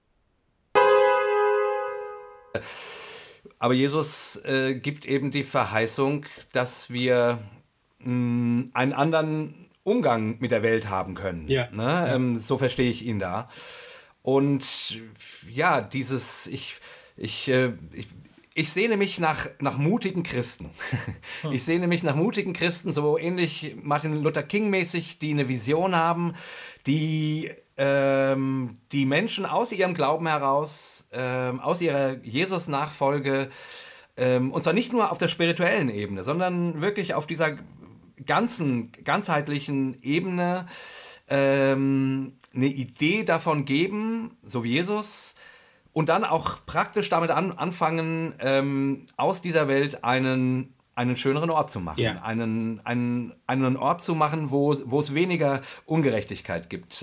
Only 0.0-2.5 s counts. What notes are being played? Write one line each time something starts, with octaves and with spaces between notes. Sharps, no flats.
G#4 B4 C5 B5